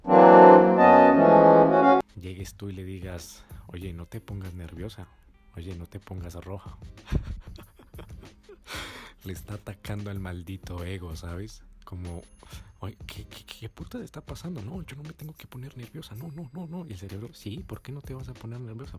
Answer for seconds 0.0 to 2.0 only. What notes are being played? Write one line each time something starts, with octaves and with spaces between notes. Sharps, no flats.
E3 F#3 A#3 C4 D4
F#2 B3 C#4 F#4 D#5 A5
E3 F3 G#3 A3 C#4
C#4 F#4
C#4 F#4 F5